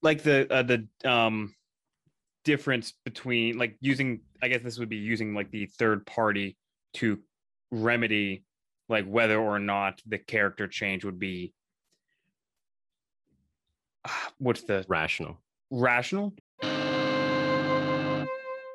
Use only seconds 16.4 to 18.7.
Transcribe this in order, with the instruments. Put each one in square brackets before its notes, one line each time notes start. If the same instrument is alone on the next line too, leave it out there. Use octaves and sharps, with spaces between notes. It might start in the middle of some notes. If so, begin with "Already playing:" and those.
[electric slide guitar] D3 C4 D#4 [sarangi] C5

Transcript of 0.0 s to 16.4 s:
Like the uh, the um difference between like using. I guess this would be using like the third party to remedy like whether or not the character change would be what's the rational rational.